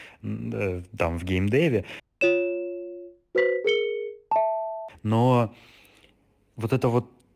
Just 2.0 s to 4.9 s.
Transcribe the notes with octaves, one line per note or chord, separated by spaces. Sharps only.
F4 C#5 E7
F#4 B4 C5 B6
G#4 A#4 C#7 G7
E5 A5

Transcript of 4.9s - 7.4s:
но вот это вот